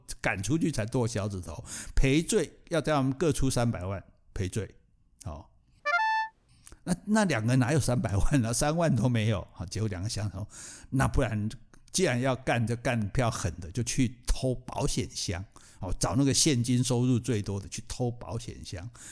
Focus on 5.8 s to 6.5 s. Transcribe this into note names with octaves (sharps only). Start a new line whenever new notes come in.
D5
F5
A5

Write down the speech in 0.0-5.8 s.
赶出去才剁小指头。赔罪要叫他们各出三百万赔罪。哦，